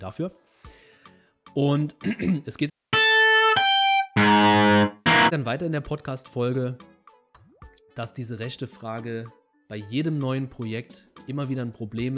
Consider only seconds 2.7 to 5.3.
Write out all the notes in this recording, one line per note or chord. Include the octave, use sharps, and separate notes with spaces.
A4
G5
G#2
E3 A#3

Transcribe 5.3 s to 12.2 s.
dann weiter in der Podcast-Folge, dass diese rechte Frage bei jedem neuen Projekt immer wieder ein Problem